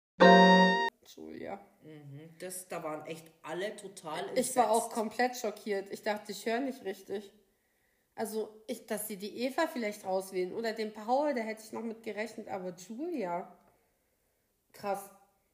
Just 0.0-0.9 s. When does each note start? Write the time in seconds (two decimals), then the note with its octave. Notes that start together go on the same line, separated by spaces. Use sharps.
0.21 F#3 A#3 F4 G4 A#4 C5 F5 A#5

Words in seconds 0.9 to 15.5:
Julia. Das, da waren echt alle total Ich war auch entsetzt. komplett schockiert. Ich dachte, ich höre nicht richtig. Also, ich, dass sie die Eva vielleicht rauswählen oder den Paul, da hätte ich noch mit gerechnet, aber Julia. Krass.